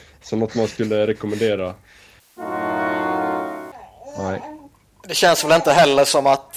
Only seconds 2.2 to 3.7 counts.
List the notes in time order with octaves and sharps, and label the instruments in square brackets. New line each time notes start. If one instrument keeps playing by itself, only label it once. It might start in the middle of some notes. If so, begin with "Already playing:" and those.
[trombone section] F#2 A2 A3 D#4 F4 F#4